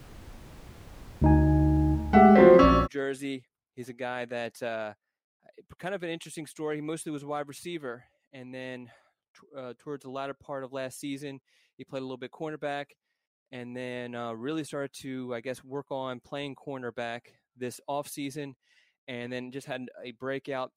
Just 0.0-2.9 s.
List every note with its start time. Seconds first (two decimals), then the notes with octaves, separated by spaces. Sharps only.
1.22 D2 D#4 G#5
2.13 G#3 A3 G4 E5 F#5
2.35 F3 F#3 C4 B6
2.59 A#1 C#4 D5 E6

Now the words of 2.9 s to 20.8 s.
Jersey. He's a guy that uh, kind of an interesting story. He mostly was wide receiver, and then uh, towards the latter part of last season, he played a little bit cornerback and then uh, really started to, I guess, work on playing cornerback this off season, and then just had a breakout